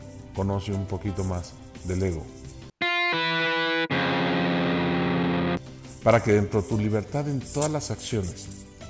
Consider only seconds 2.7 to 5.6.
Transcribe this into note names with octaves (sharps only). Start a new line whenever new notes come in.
F4
E4 B4
F2 C#3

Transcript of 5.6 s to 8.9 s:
para que dentro de tu libertad en todas las acciones